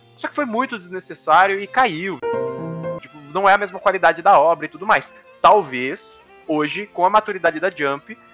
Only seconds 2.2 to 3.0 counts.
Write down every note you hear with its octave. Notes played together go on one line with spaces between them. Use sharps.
A#4
C3 C5
E3
C5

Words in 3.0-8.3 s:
Tipo, não é a mesma qualidade da obra e tudo mais. Talvez, hoje, com a maturidade da Jump,